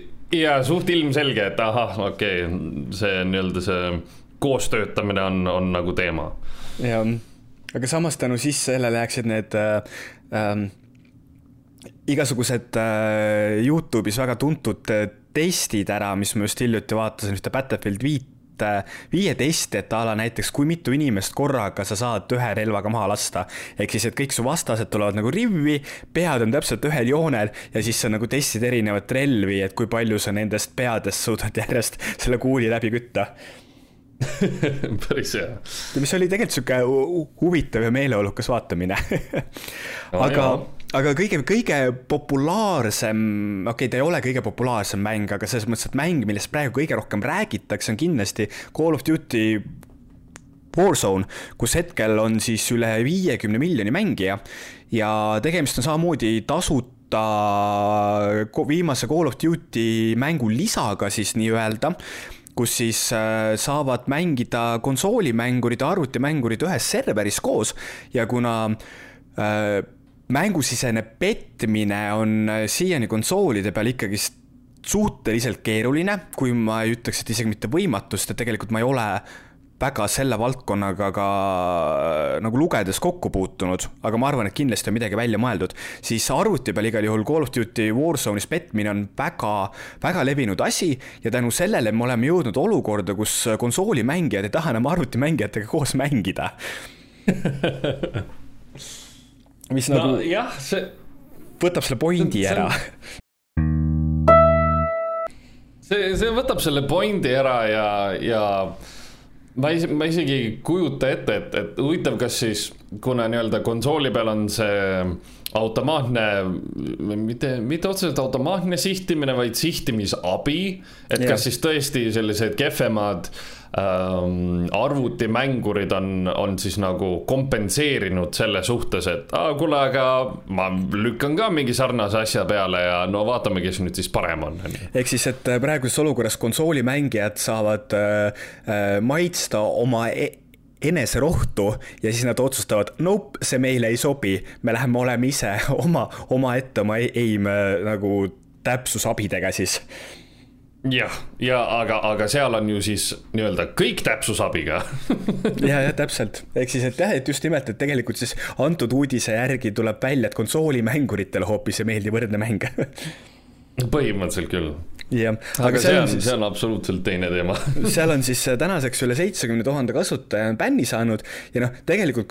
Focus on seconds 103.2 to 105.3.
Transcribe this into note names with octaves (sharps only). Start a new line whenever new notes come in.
D#2
E5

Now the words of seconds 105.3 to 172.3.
see, see võtab selle pointi ära ja, ja ma ei, ma isegi ei kujuta ette, et, et huvitav, kas siis kuna nii-öelda konsooli peal on see automaatne, mitte, mitte otseselt automaatne sihtimine, vaid sihtimisabi. et yeah. kas siis tõesti sellised kehvemad ähm, arvutimängurid on, on siis nagu kompenseerinud selle suhtes, et aa, kuule, aga ma lükkan ka mingi sarnase asja peale ja no vaatame, kes nüüd siis parem on. ehk siis, et praeguses olukorras konsoolimängijad saavad äh, äh maitsta oma e eneserohtu ja siis nad otsustavad, nope, see meile ei sobi, me läheme oleme ise oma, omaette oma aim nagu täpsusabidega siis. Jah, ja aga, aga seal on ju siis nii-öelda kõik täpsusabiga. Ja, jah, täpselt, ehk siis, et jah, et just nimelt, et tegelikult siis antud uudise järgi tuleb välja, et konsoolimänguritele hoopis ei meeldi võrdne mäng põhimõtteliselt küll. Jah, aga see on, siis, see on absoluutselt teine teema. Seal on siis äh, tänaseks üle seitsmekümne tuhande kasutaja on bänni saanud ja noh, tegelikult